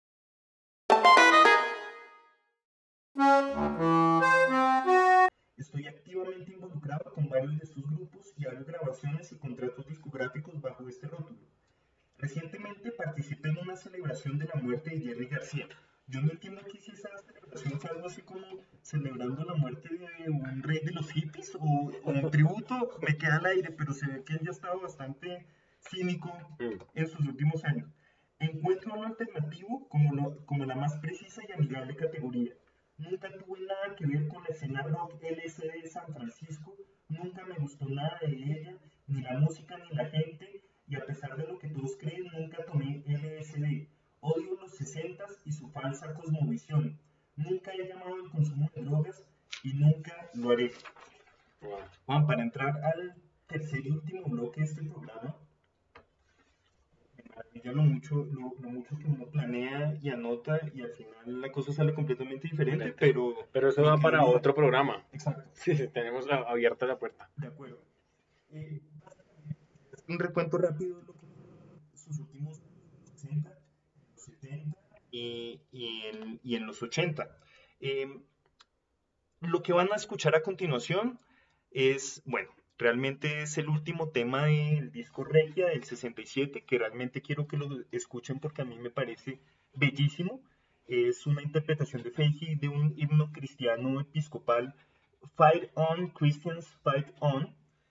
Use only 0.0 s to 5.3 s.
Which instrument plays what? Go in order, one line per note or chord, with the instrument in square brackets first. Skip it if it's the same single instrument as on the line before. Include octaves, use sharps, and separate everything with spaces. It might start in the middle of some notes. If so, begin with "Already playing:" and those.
[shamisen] A3 A5
[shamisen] F5 [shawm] C6
[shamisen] E3 [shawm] B4
[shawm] D#5
[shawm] G#4 [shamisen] A#4
[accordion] C#4
D2
E3
C5
C4
F#4